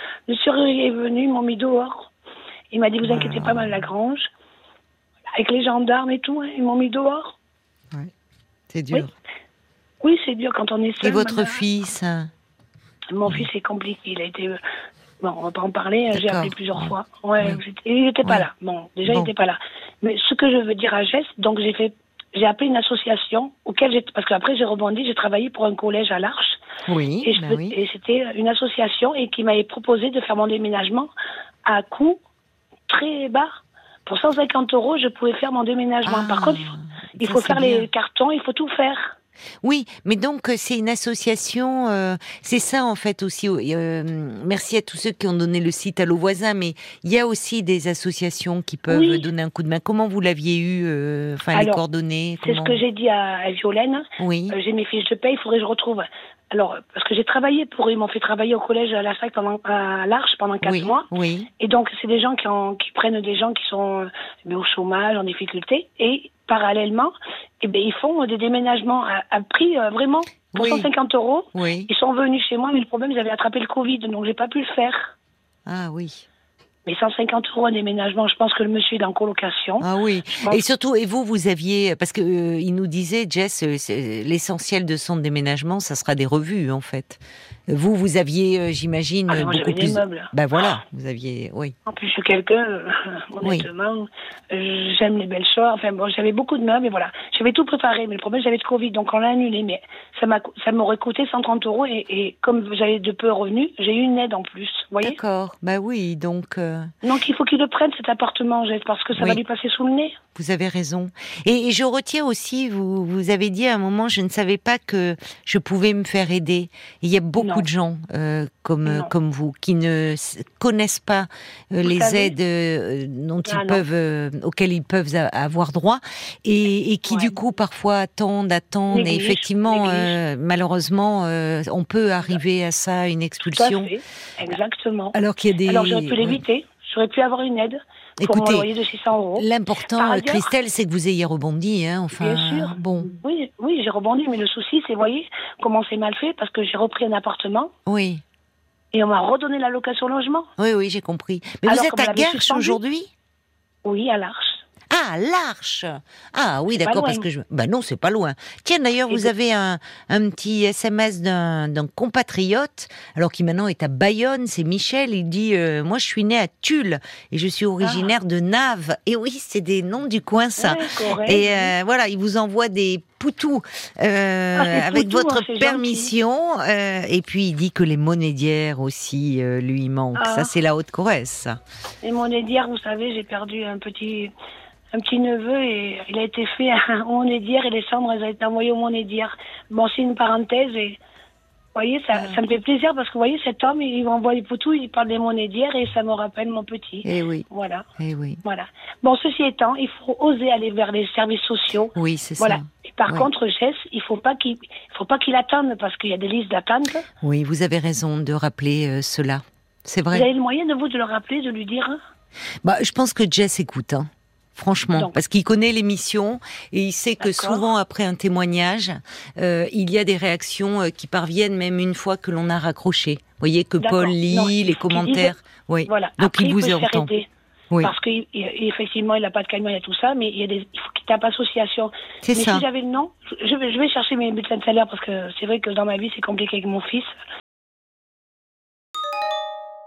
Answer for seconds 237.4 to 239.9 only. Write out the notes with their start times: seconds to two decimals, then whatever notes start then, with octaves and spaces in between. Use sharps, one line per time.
238.95 D#6
239.04 D5
239.13 G#5
239.22 D#5
239.31 D6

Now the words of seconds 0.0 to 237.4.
Le surveillant est venu, ils m'ont mis dehors. Il m'a dit, vous inquiétez pas, mal la grange. Avec les gendarmes et tout, hein, ils m'ont mis dehors. C'est dur. Oui, c'est dur quand on est seul. Et votre madame. fils hein? Mon fils est compliqué. Il a été. Bon, on va pas en parler. hein, J'ai appelé plusieurs fois. Ouais, Oui. il n'était pas Oui. là. Bon, déjà, il n'était pas là. Mais ce que je veux dire à Jess, donc j'ai fait, j'ai appelé une association auquel j'ai, parce qu'après j'ai rebondi, j'ai travaillé pour un collège à l'Arche. Oui. Et, oui. et c'était une association et qui m'avait proposé de faire mon déménagement à coût très bas. Pour 150 euros, je pouvais faire mon déménagement. Ah, Par contre, il faut, il faire bien. les cartons, il faut tout faire. Oui, mais donc euh, c'est une association, euh, c'est ça en fait aussi. euh, merci à tous ceux qui ont donné le site à l'eau voisin, mais il y a aussi des associations qui peuvent Oui. donner un coup de main. Comment vous l'aviez eu, euh, enfin les coordonnées C'est ce que j'ai dit à, à Violaine. Oui, j'ai mes fiches de paie, il faudrait que je retrouve. Alors, parce que j'ai travaillé pour eux, ils m'ont fait travailler au collège à la fac pendant, à l'Arche pendant quatre oui, mois. oui. Et donc, c'est des gens qui, ont- qui prennent des gens qui sont euh, mais au chômage, en difficulté. Et parallèlement, eh ben, ils font des déménagements à, à prix euh, vraiment pour Oui. 150 euros. Oui. Ils sont venus chez moi, mais le problème, j'avais attrapé le Covid, donc j'ai pas pu le faire. Ah oui. Mais 150 euros un déménagement, je pense que le monsieur est en colocation. Ah oui. Et surtout, et vous, vous aviez, parce que euh, il nous disait, Jess, euh, l'essentiel de son déménagement, ça sera des revues, en fait. Vous, vous aviez, euh, j'imagine, Ah, beaucoup j'avais des plus. meubles. Ben voilà, vous aviez, oui. En plus, je suis quelqu'un, euh, honnêtement, j'aime les belles choses. Enfin bon, j'avais beaucoup de meubles, mais voilà. J'avais tout préparé, mais le problème, j'avais le Covid, donc on l'a annulé. Mais ça m'a, ça m'aurait coûté 130 euros, et, et comme j'avais de peu revenus, j'ai eu une aide en plus. Vous voyez? D'accord. Bah oui, donc Donc il faut qu'il le prenne, cet appartement, Jess, parce que ça Oui. va lui passer sous le nez. vous avez raison. Et, et je retiens aussi, vous, vous avez dit à un moment, je ne savais pas que je pouvais me faire aider. Il y a beaucoup Non. de gens euh, comme comme vous qui ne connaissent pas euh, les savez aides euh, dont Ah, ils non. peuvent, euh, auxquelles ils peuvent avoir droit, et, et qui Ouais. du coup parfois attendent, attendent, et effectivement, euh, malheureusement, euh, on peut arriver à ça, une Tout à expulsion. fait. Exactement. Alors qu'il y a des. Alors j'aurais pu l'éviter. J'aurais pu avoir une aide pour Écoutez, mon loyer de 600 euros. L'important, ailleurs- Christelle, c'est que vous ayez rebondi, hein, enfin. Bien sûr. Bon, Oui, oui, j'ai rebondi, mais le souci, c'est, vous voyez, comment c'est mal fait, parce que j'ai repris un appartement oui, et on m'a redonné la location logement. oui, oui, j'ai compris. Mais Alors vous êtes à suspendu. aujourd'hui? Oui, à l'Arche. Ah, l'Arche Ah oui, d'accord, parce que je... Bah non, c'est pas loin. Tiens, d'ailleurs, vous avez un, un petit SMS d'un compatriote, alors qui maintenant est à Bayonne, c'est Michel, il dit euh, Moi, je suis né à Tulle, et je suis originaire de Naves.» Et oui, c'est des noms du coin, ça. Ouais. Et euh, voilà, il vous envoie des poutous euh, Ah, avec votre hein, permission. euh, et puis il dit que les d'hier aussi euh, lui manquent. Ah. Ça, c'est la Haute-Corrèze. ça. Et mon d'hier, vous savez, j'ai perdu un petit, un petit neveu et il a été fait au d'hier et les cendres, elles ont été envoyées au d'hier. Bon, c'est une parenthèse et, vous voyez, ça, Ah. ça me fait plaisir parce que, vous voyez, cet homme, il m'envoie des poutous, il parle des monnaies d'hier et ça me rappelle mon petit. Eh oui, Voilà, eh oui, voilà. Bon, ceci étant, il faut oser aller vers les services sociaux. oui, c'est Voilà. ça. Et par Ouais. contre, Jess, il faut pas qu'il, il faut pas qu'il attende parce qu'il y a des listes d'attente. Oui, vous avez raison de rappeler euh, cela. C'est Vous vrai. avez le moyen de vous de le rappeler, de lui dire. Bah, je pense que Jess écoute. Hein. Franchement, parce qu'il connaît l'émission et il sait que souvent après un témoignage, euh, il y a des réactions euh, qui parviennent même une fois que l'on a raccroché. Vous voyez que. Paul lit Non, les commentaires. Oui. Voilà. Donc Après, il vous entend. Oui. Parce qu'effectivement, il n'a pas de camion, il y a tout ça, mais il, y a des, il faut qu'il tape association. C'est mais ça. si j'avais le nom, je vais, je vais chercher mes bulletins de salaire parce que c'est vrai que dans ma vie, c'est compliqué avec mon fils.